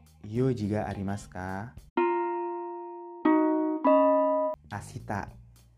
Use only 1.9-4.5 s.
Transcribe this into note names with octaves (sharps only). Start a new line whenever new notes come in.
F4 A#5
D#4 F#4
C#4 D#5 B5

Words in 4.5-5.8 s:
Asita